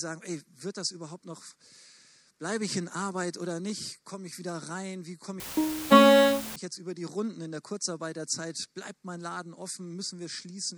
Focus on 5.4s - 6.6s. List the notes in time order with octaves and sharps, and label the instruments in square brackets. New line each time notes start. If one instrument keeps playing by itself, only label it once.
[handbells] D#4
[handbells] A3 C4 C#6 [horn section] C#4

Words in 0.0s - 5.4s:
sagen, ey, wird das überhaupt noch, bleibe ich in Arbeit oder nicht? Komme ich wieder rein? Wie komme